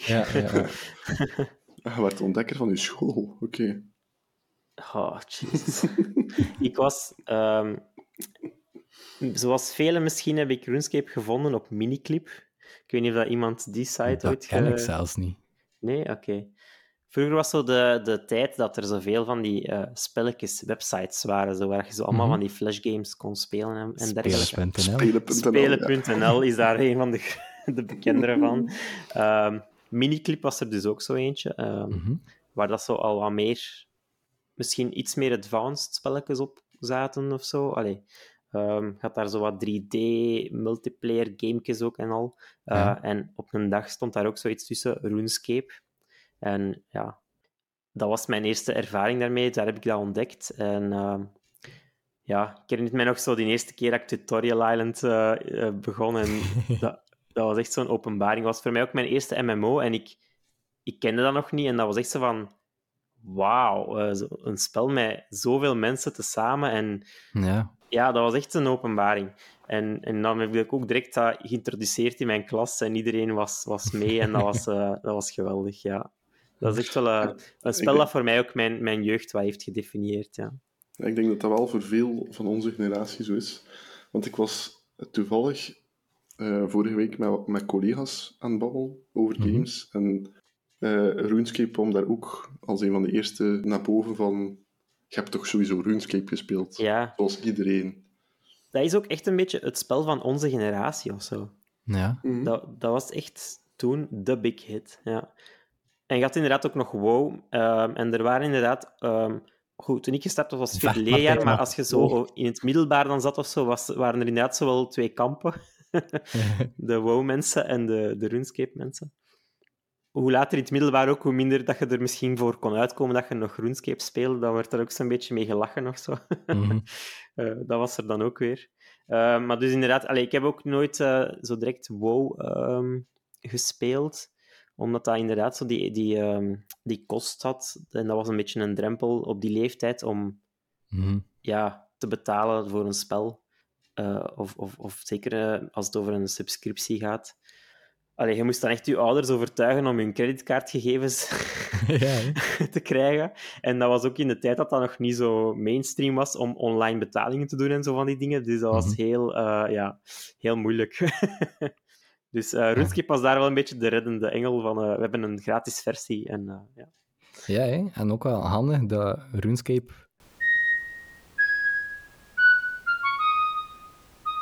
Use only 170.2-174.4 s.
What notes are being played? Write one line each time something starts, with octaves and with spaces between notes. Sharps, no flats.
A#6
G#6
F#6
F6
C#6
D#6
D#6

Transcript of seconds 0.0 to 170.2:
Ja, ja, ja. Ah, Je werd de ontdekker van uw school. Oké. Oh, jeez. ik was... ehm, zoals velen misschien heb ik RuneScape gevonden op Miniclip. Ik weet niet of dat iemand die site Dat ooit... ken ge- ik zelfs niet. Nee? Oké. Vroeger was zo de, de tijd dat er zoveel van die eh, spelletjes, websites waren, zo, waar je zo allemaal Mhm. van die flashgames kon spelen en, en dergelijke. Spelen.nl. Spelen.nl. ja. Is daar een van de, de bekendere van. Ehm, Miniclip was er dus ook zo eentje, ehm, Mhm. waar dat zo al wat meer, misschien iets meer advanced spelletjes op zaten of zo. Allee, ehm, had daar zo wat 3D multiplayer gamekjes ook en al. Eh, Ja. En op een dag stond daar ook zoiets tussen, RuneScape. En ja, dat was mijn eerste ervaring daarmee. Daar heb ik dat ontdekt. En ehm, ja, ik herinner mij nog zo die eerste keer dat ik Tutorial Island eh, eh, begon. En dat, dat was echt zo'n openbaring. Dat was voor mij ook mijn eerste MMO. En ik, ik kende dat nog niet. En dat was echt zo van... Wauw, een spel met zoveel mensen tezamen. En Ja. Ja, dat was echt een openbaring. En, en dan heb ik ook direct dat geïntroduceerd in mijn klas. En iedereen was, was mee. En dat was, eh, dat was geweldig, ja. Dat is echt wel eh, een spel dat voor mij ook mijn, mijn jeugd wat heeft gedefinieerd, ja. Ik denk dat dat wel voor veel van onze generatie zo is. Want ik was toevallig eh, vorige week met, met collega's aan het babbelen over Mhm. games. En RuneScape kwam daar ook als een van de eerste naar boven van... Je hebt toch sowieso RuneScape gespeeld? Ja, Zoals iedereen. dat is ook echt een beetje het spel van onze generatie of zo. Ja. Mhm. Dat, dat was echt toen de big hit. Ja. En je had inderdaad ook nog WoW. ehm, en er waren inderdaad... ehm, goed, toen ik gestart was, was het vierde leerjaar, maar als je zo in het middelbaar dan zat of zo, was, waren er inderdaad zo wel twee kampen. de WoW-mensen en de, de RuneScape-mensen. Hoe later in het middelbaar ook, hoe minder dat je er misschien voor kon uitkomen dat je nog RuneScape speelde, dan werd er ook zo'n beetje mee gelachen of zo. Mhm. Eh, dat was er dan ook weer. Eh, maar dus inderdaad, allee, ik heb ook nooit eh, zo direct WoW ehm, gespeeld, omdat dat inderdaad zo die, die, ehm, die kost had. En dat was een beetje een drempel op die leeftijd om Mhm. ja, te betalen voor een spel. Of, of, of zeker als het over een subscriptie gaat. Allee, je moest dan echt je ouders overtuigen om hun creditcardgegevens ja, te krijgen. En dat was ook in de tijd dat dat nog niet zo mainstream was om online betalingen te doen en zo van die dingen. Dus dat was Mhm. heel, eh, ja, heel moeilijk. dus eh RuneScape was daar wel een beetje de reddende engel van eh, we hebben een gratis versie. En, ja. Ja, hè. en ook wel handig dat RuneScape